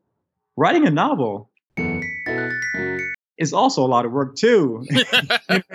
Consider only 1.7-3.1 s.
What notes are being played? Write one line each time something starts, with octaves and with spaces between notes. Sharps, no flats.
F#1 E2 E3 B3 A4 C#7
B6
B2 B3 E4 A4 A6
F#6
A6
B6
F#2 C#3 F#3
C#7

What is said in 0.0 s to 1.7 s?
writing a novel